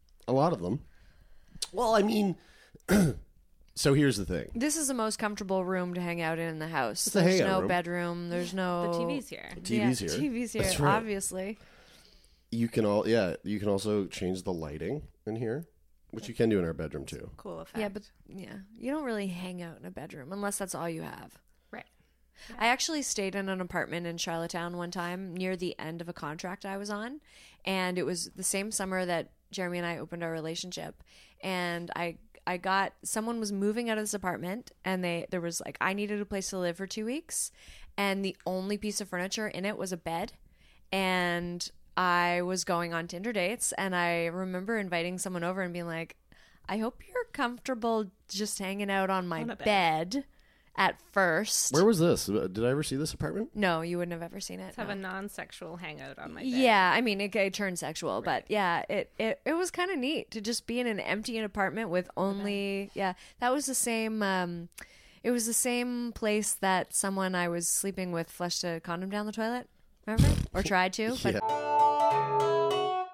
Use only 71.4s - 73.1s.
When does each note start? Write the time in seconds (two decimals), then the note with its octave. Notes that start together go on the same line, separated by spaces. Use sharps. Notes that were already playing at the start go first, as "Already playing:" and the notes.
Already playing: A2 F#3 A3
71.49 D4
71.79 D4
72.00 E4
72.10 C#3 E3 G#3 D4
72.40 E4
72.71 F#4